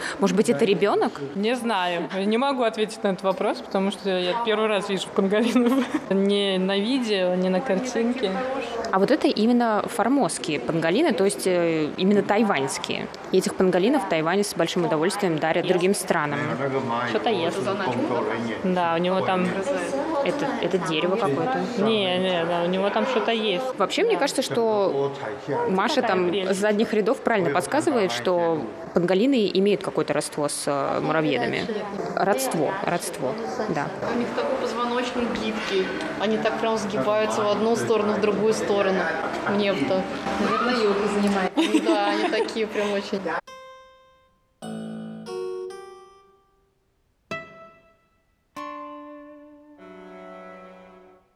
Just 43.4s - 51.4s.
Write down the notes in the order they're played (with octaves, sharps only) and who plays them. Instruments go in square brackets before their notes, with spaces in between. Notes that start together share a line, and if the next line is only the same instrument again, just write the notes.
[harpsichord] C5
A1 F#5
F#4 A#4
G4
[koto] E5
[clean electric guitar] D4 [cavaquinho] C6 C#6
[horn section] G2 F#3 [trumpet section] E5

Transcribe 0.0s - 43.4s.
Может быть, это ребенок? Не знаю, не могу ответить на этот вопрос, потому что я первый раз вижу панголинов. Не на видео, не на картинке. А вот это именно формозские панголины, то есть э, именно тайваньские. И этих панголинов в Тайване с большим удовольствием дарят другим странам. Что-то ест. Да, у него там... Это, это дерево какое-то. Не, не, да, у него там что-то есть. Вообще, мне кажется, что Маша там с задних рядов правильно подсказывает, что панголины имеют какое-то родство с э, муравьедами. Родство, родство, да. У них такой позвоночник гибкий. Они так прям сгибаются в одну сторону, в другую сторону. Мне бы так. Наверное, йогу занимает. Да, они такие прям очень.